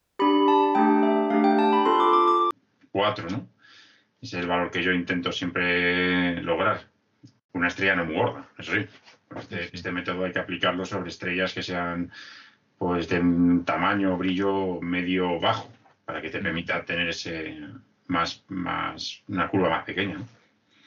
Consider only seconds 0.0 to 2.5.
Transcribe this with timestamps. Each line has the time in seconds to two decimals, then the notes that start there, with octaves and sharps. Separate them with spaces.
0.19 D4 G4 B5
0.48 A5
0.75 A3 D4 G4 G5
1.03 E5
1.30 A3 D4 G4 F5
1.44 G5
1.59 A5
1.73 B5
1.85 C4 F4 A4 C6
2.00 D6
2.13 D6
2.28 D6